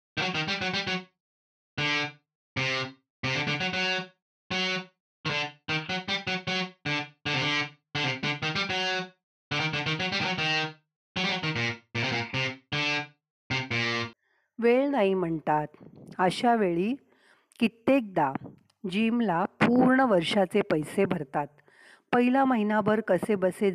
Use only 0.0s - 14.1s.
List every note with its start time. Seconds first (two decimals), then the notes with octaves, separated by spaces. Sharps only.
0.18 D#3
0.22 F#3
0.35 D#3
0.48 G3
0.61 F#3
0.74 G3
0.87 F#3
1.78 D3
2.57 C3
3.24 C3
3.35 D3
3.47 D3
3.61 F#3
3.73 F#3
4.51 F#3
5.26 D#3
5.30 D3
5.69 D#3
5.89 F#3
6.08 G3
6.27 F#3
6.48 F#3
6.86 D3
7.26 D3
7.34 C3
7.41 D3
7.95 D3
8.03 C3
8.24 D3
8.43 D#3
8.56 G3
8.70 F#3
9.52 D3
9.60 D#3
9.73 D3
9.86 D#3
10.00 F#3
10.12 G3
10.21 D#3
10.25 F#3
10.38 D#3
11.17 F#3
11.24 G3
11.29 F#3
11.43 D#3
11.56 A#2
11.95 A#2
12.04 C3
12.12 A#2
12.34 C3
12.73 D3
13.51 C3
13.71 A#2